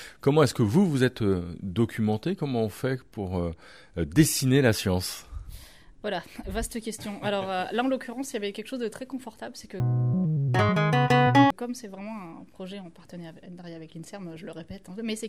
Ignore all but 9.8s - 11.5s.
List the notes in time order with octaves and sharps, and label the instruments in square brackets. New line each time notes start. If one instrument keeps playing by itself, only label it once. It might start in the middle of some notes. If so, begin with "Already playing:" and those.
Already playing: [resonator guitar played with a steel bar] G#2 [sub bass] B2
[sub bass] F#3
D#3
C#3
B2
[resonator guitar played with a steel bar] F#3
[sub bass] G#2 [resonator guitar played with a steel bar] G#3
[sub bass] F#3
[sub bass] D#3 [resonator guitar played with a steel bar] G#3
[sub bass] C#3 [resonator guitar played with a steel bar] B3
[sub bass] C#3 [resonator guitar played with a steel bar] B3
[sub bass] B2
[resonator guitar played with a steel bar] C#4